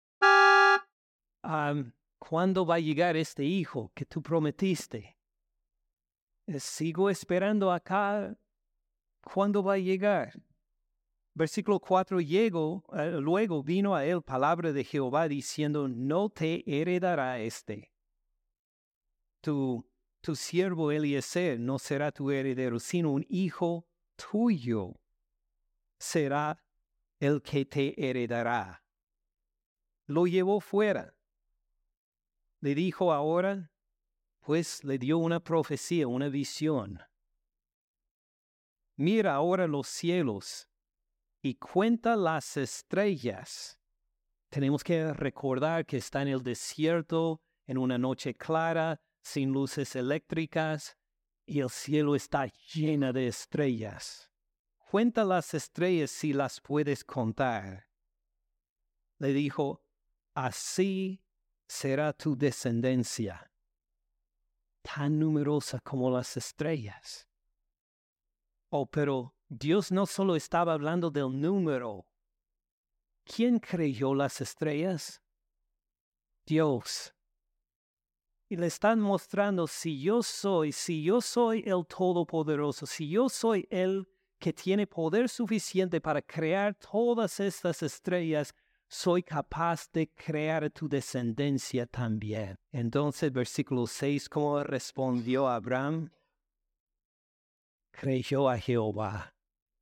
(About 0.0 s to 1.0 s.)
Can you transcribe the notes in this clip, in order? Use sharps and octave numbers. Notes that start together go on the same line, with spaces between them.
G4 G#5 F6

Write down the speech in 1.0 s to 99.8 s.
¿Cuándo va a llegar este hijo que tú prometiste? ¿Sigo esperando acá? ¿Cuándo va a llegar? Versículo 4, llegó, eh, luego vino a él palabra de Jehová diciendo, no te heredará este. Tu, tu siervo Eliezer no será tu heredero, sino un hijo tuyo será el que te heredará. Lo llevó fuera. Le dijo ahora, pues le dio una profecía, una visión. Mira ahora los cielos y cuenta las estrellas. Tenemos que recordar que está en el desierto, en una noche clara, sin luces eléctricas, y el cielo está lleno de estrellas. Cuenta las estrellas si las puedes contar. Le dijo, así será tu descendencia, tan numerosa como las estrellas. Oh, pero Dios no solo estaba hablando del número. ¿Quién creyó las estrellas? Dios. Y le están mostrando si yo soy, si yo soy el Todopoderoso, si yo soy el que tiene poder suficiente para crear todas estas estrellas, soy capaz de crear tu descendencia también. Entonces, versículo 6, ¿cómo respondió Abraham? Creyó a Jehová